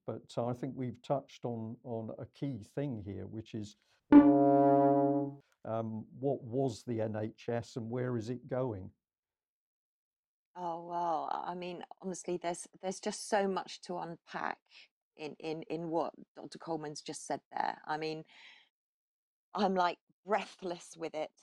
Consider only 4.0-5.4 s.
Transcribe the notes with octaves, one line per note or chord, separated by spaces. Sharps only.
C#3 D4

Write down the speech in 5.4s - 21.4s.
um, what was the NHS and where is it going? Oh well, I mean, honestly, there's there's just so much to unpack in in in what Dr. Coleman's just said there. I mean, I'm like breathless with it.